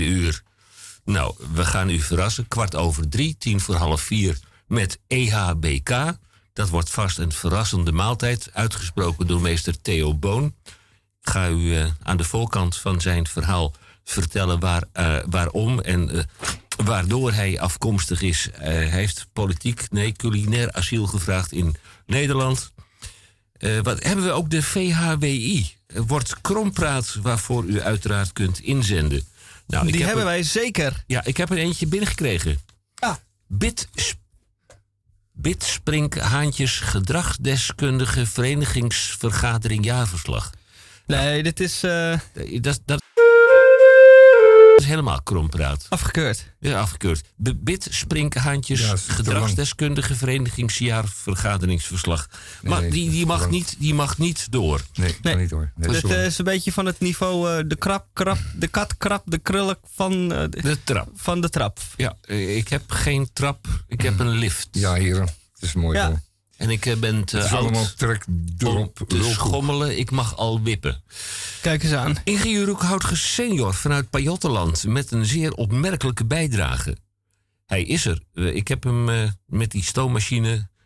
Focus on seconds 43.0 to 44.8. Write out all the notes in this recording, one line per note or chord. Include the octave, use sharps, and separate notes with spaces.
A#4
C5
C5
A#4
A4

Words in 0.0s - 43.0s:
uur? Nou, we gaan u verrassen. Kwart over drie, tien voor half vier met EHBK. Dat wordt vast een verrassende maaltijd, uitgesproken door meester Theo Boon. Ik ga u eh, aan de voorkant van zijn verhaal vertellen waar, eh, waarom en eh, waardoor hij afkomstig is. Hij heeft politiek, nee, culinair asiel gevraagd in Nederland. Wat hebben we ook de VHWI? Wordt krompraat waarvoor u uiteraard kunt inzenden. Nou, Die heb hebben wij zeker. Ja, ik heb er eentje binnengekregen. Ah. Bit, Bitsprink Haantjes Gedragsdeskundige Verenigingsvergadering Jaarverslag. Nee, dit is eh, Dat, dat